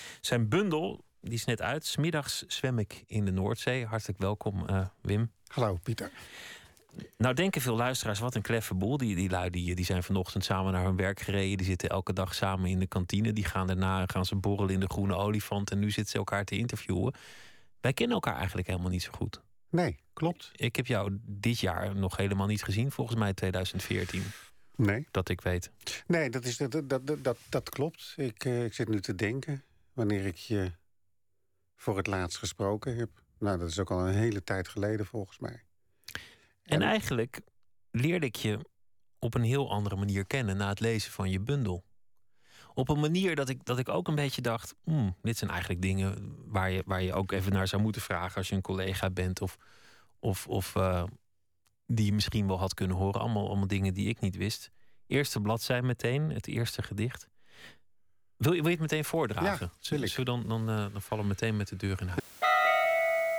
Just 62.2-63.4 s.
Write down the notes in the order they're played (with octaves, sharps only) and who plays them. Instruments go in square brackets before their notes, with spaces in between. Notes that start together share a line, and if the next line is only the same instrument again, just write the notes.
[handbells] D#5 F5 F#5 D#6 E6 B6
E5 C#7